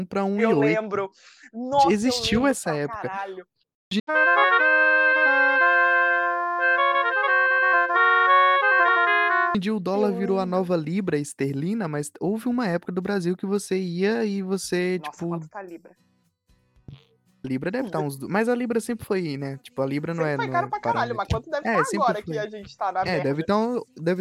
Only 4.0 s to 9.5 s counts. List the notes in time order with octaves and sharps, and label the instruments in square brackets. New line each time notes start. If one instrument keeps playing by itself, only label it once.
[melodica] D#4
[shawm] C5
[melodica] F4
[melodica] G#4 [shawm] C#5
[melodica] F#4
[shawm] A#4
[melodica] D#4 [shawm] C5
[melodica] D#4
C#4
F4
[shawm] C5
C#5
C#5
A#4
[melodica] G#4 [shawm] C5
[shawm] C#5
[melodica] F#4 [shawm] C5
[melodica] F#4
F#4
F4
F4
[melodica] F#4 [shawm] A#4
[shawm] C#5
[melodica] G#4 [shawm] C5
[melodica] F#4
F4
[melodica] F#4 [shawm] A#4
[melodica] F4
[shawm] G#4
F#4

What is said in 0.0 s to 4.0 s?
pra 1,8. Eu lembro. Nossa, Existiu lembro essa época. Caralho. Hoje